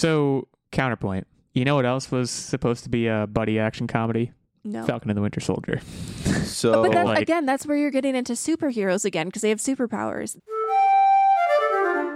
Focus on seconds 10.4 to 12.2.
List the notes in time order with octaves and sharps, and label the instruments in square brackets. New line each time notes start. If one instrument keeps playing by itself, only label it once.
[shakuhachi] A4
G5
F5
D5
A4
G4
F4
D4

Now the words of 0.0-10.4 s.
so counterpoint. You know what else was supposed to be a buddy action comedy? no. Falcon and the Winter Soldier. So But that's, like- again, that's where you're getting into superheroes again because they have superpowers.